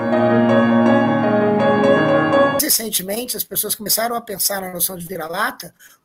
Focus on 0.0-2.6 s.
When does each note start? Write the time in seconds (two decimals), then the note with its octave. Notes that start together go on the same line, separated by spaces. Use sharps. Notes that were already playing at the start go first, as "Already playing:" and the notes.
Already playing: A#2 A#3 D#4 C#5
0.12 A#2 D#5
0.31 A#3
0.49 A#2 C#5
0.67 A#2
0.86 C#4 C#5
1.05 D#3
1.23 G#3 D#5
1.41 G#3
1.59 G#3 C#5
1.78 C#4
1.84 C#5
1.96 D#3
2.08 C#5
2.14 D#3
2.33 C#4 C#5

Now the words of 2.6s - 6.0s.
recentemente, as pessoas começaram a pensar na noção de vira-lata